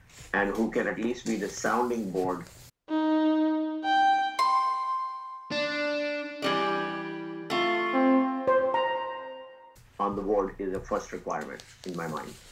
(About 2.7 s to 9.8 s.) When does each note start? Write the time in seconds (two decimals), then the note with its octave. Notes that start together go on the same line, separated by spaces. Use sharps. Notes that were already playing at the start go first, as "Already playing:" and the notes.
2.89 D#4
3.84 G5
4.39 C6
5.51 D4
6.42 E3 G3 D5
7.50 A3 F4
7.94 C4
8.48 C5
8.74 A#5